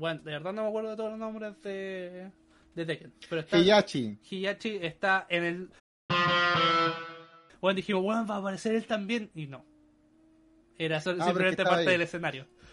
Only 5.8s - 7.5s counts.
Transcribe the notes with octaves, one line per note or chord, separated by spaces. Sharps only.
F3
F3
E3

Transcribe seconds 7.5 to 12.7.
Bueno, dijimos, bueno, va a aparecer él también. Y no. Era solo- Ah, simplemente parte ahí. del escenario.